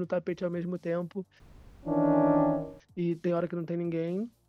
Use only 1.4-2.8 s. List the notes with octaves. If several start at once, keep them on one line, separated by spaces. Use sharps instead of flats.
D#3 E3 C#4 D4